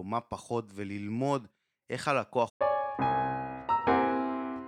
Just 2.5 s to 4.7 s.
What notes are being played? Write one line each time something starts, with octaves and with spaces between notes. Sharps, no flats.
C#5 D5 G#5
C2 G#5
A#5 E6
C4 E4 G4 A#4 F#5 G#5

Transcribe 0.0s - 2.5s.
מה פחות, וללמוד איך הלקוח